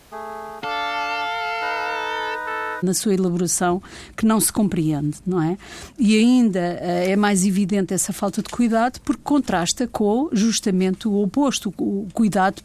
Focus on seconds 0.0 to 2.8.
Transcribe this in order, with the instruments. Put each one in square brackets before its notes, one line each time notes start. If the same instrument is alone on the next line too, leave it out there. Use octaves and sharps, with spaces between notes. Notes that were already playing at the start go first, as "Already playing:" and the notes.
[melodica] A3 G#4
[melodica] D4 [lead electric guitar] A4 [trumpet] F5
[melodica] D#4 B4 A#5
[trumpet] A4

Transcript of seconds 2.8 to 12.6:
na sua elaboração que não se compreende, não é? E ainda uh, é mais evidente essa falta de cuidado porque contrasta com justamente o oposto, o cuidado